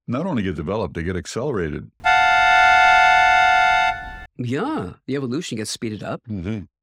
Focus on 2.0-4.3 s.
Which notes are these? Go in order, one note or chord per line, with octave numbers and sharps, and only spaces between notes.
F5 F#5 A5